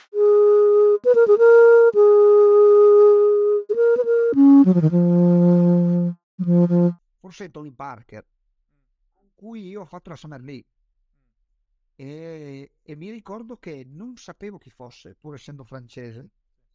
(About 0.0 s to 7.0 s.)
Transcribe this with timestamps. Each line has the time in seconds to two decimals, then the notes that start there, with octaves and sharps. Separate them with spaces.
0.14 G#4
1.05 B4
1.15 A#4
1.28 G#4
1.38 A#4
1.95 G#4
3.69 G#4
3.76 A#4
3.97 B4
4.05 A#4
4.35 C#4
4.65 F#3
4.74 F3
4.82 D#3
4.91 F3
6.39 F#3
6.45 F3
6.69 F3